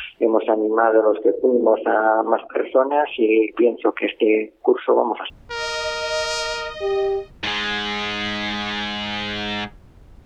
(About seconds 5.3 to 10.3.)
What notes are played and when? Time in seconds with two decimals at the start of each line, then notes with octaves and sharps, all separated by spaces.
5.51 A#4 D#5
6.81 G4
7.44 G#2 G#3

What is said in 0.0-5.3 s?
hemos animado los que fuimos a más personas y pienso que este curso vamos a